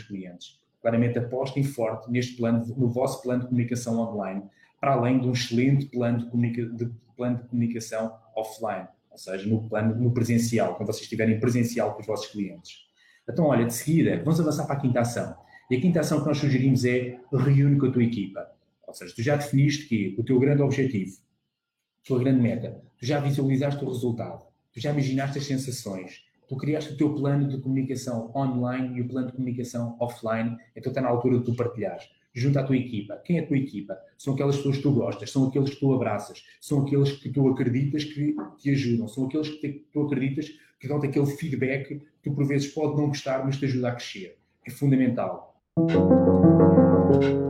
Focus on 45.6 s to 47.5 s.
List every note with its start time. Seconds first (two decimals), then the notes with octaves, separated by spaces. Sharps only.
45.77 E3
45.94 F#2
46.10 C4
46.27 F#2
46.43 E3
46.60 F#2
46.77 C4
46.93 F#2
47.09 C#3